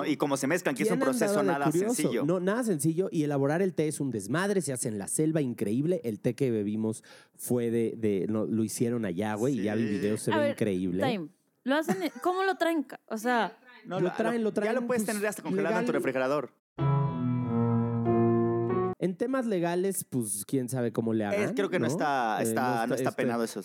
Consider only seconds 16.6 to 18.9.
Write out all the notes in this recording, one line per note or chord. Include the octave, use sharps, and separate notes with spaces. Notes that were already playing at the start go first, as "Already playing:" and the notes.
C#3 E3 E4
B2
A#2
A#2 F3 F4
F#3 F#4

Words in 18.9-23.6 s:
En temas legales, pues quién sabe cómo le hagan. Es- creo que no está- está- no está este, penado eso.